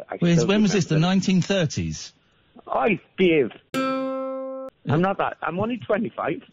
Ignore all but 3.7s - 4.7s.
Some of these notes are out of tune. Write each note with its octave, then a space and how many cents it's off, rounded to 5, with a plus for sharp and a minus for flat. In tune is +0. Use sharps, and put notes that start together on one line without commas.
C4 +20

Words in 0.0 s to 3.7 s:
I Where's, when was this? The 1930s? I, Dave,